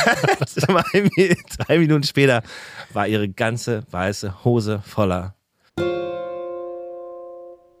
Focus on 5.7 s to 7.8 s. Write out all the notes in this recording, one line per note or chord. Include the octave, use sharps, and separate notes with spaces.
F4 C5 C#5